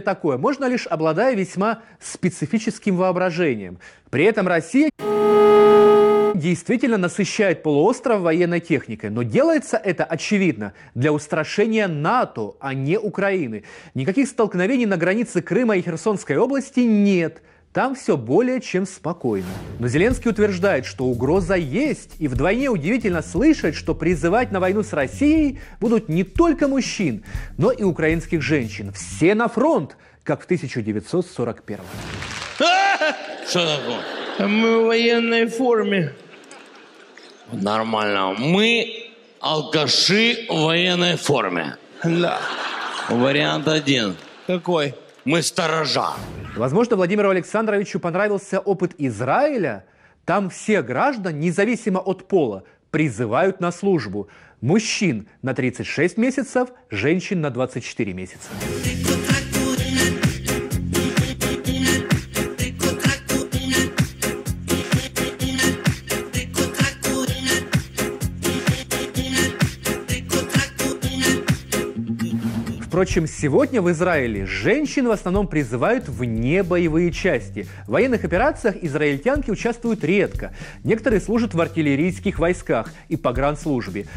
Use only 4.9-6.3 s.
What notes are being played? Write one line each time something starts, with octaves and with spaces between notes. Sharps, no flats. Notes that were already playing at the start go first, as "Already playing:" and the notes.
A3 G#4